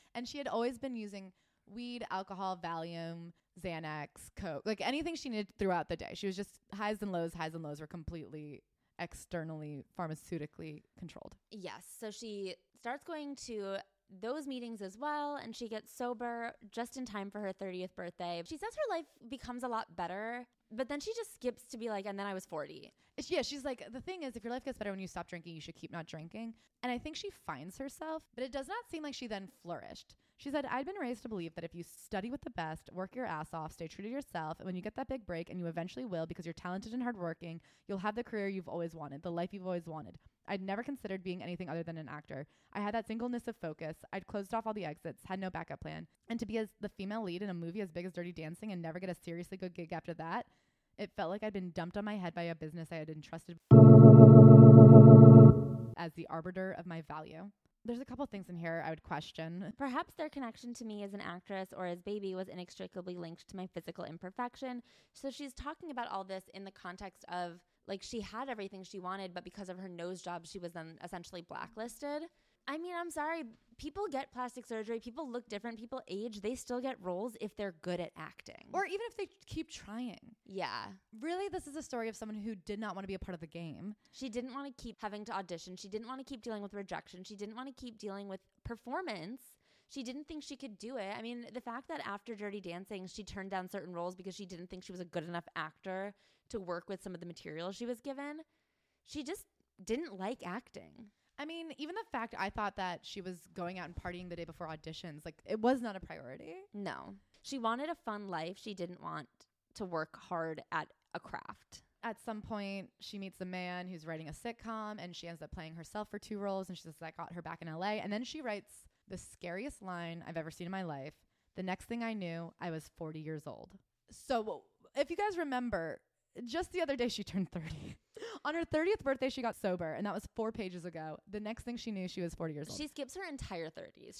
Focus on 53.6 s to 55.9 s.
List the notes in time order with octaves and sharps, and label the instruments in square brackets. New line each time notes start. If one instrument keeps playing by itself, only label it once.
[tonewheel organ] A#2 C#3 A3